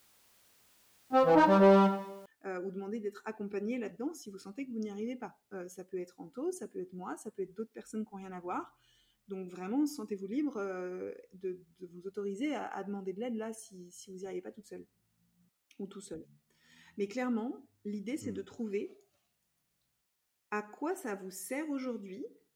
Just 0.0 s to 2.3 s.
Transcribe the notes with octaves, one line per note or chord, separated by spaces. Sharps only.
C4
E3
D#4
G3
G3